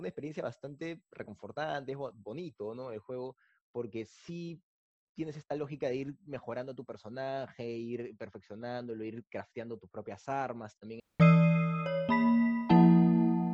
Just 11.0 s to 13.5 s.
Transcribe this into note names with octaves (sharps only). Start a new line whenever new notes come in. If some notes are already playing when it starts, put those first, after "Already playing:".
E3 D5 D#6 E6 C7 D#7
C#5
A#3 B5 B6
F3 A#3 E4 F#5 A5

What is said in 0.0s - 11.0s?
una experiencia bastante reconfortante, es bonito, ¿no? El juego, porque sí tienes esta lógica de ir mejorando tu personaje, ir perfeccionándolo, ir crafteando tus propias armas, también